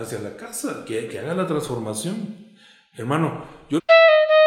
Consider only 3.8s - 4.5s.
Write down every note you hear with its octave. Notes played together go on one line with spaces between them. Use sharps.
E5
D#5
D#5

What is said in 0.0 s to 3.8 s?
hacia la casa, que, que haga la transformación. Hermano, yo